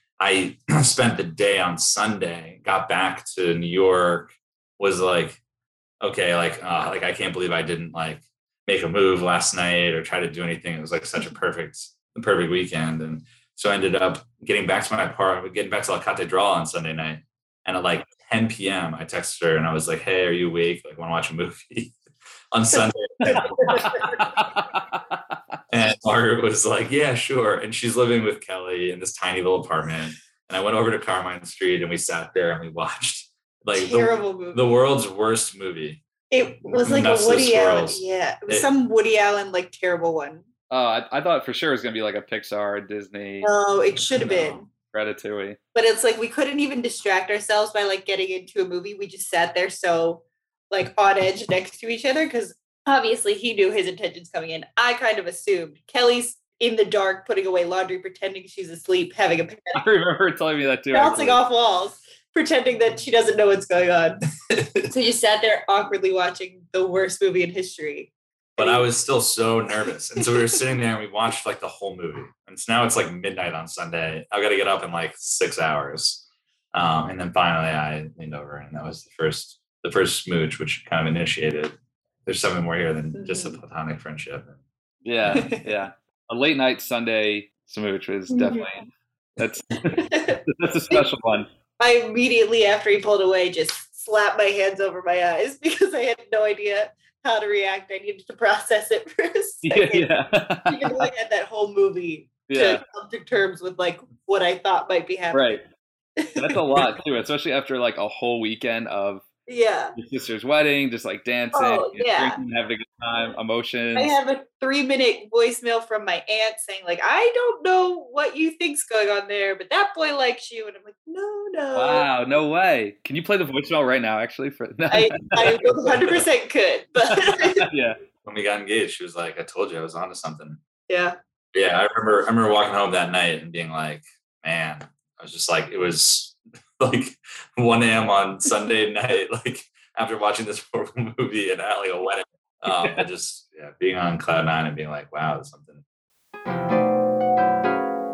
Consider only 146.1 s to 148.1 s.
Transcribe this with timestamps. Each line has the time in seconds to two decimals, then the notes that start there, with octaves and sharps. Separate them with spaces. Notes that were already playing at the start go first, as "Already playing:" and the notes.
146.34 G#4
146.45 E2 C3 E3 F3 G4
146.69 B2 A3 D#4 C5 D5
147.20 F#5
147.37 F#2 E4 G6
147.63 C#4 F#4 G#4 A#4 B4 F5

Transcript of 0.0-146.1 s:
I spent the day on Sunday, got back to New York, was like, okay, like uh, like I can't believe I didn't like make a move last night or try to do anything. It was like such a perfect, perfect weekend. And so I ended up getting back to my apartment, getting back to La Catedral on Sunday night. And at like 10 p.m., I texted her and I was like, hey, are you awake? Like, want to watch a movie on Sunday? And Margaret was like, Yeah, sure. And she's living with Kelly in this tiny little apartment. And I went over to Carmine Street and we sat there and we watched like the, movie. the world's worst movie. it was like a Nuts to Woody Allen. swirls. Yeah, it was It- some Woody Allen like terrible one. Oh, I, I thought for sure it was gonna be like a Pixar, Disney, No, it should have No. been. Ratatouille. But it's like we couldn't even distract ourselves by like getting into a movie. We just sat there so like on edge next to each other because obviously he knew his intentions coming in. I kind of assumed Kelly's in the dark, putting away laundry, pretending she's asleep, having a panic, I remember telling me that too. bouncing off walls, pretending that she doesn't know what's going on. so you sat there awkwardly watching the worst movie in history. But I was still so nervous. And so we were sitting there and we watched like the whole movie. And so now it's like midnight on Sunday. I've got to get up in like six hours. Um, and then finally I leaned over and that was the first the first smooch, which kind of initiated. There's something more here than just a Mhm. platonic friendship. Yeah, yeah. A late night Sunday smooch was Mhm. definitely that's that's a special one. I immediately after he pulled away just slapped my hands over my eyes because I had no idea how to react. I needed to process it for a Yeah, second. yeah. Even though I had that whole movie yeah. to come to terms with like what I thought might be happening. Right. That's a lot too, especially after like a whole weekend of Yeah. your sister's wedding, just like dancing, Oh, yeah. drinking, having a good time, emotions. I have a three minute voicemail from my aunt saying, like, I don't know what you think's going on there, but that boy likes you. And I'm like, no, no. Wow, no way. Can you play the voicemail right now actually for I, I 100% could, but Yeah. When we got engaged, she was like, I told you I was onto something. yeah. Yeah, I remember I remember walking home that night and being like, man, I was just like, it was like 1 a.m. on Sunday night, like after watching this horrible movie and at like a wedding. Um, and just yeah, being on cloud nine and being like, wow, there's something